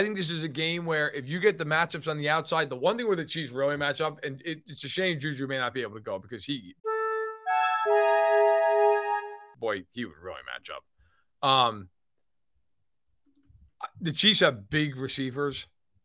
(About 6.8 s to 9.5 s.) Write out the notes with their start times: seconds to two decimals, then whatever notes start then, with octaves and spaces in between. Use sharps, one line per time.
6.85 A4
7.46 F#5 A5 E6 G#6
7.85 G#4 E5 G#5 A#5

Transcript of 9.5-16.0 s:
boy, he would really match up. Um, the Chiefs have big receivers,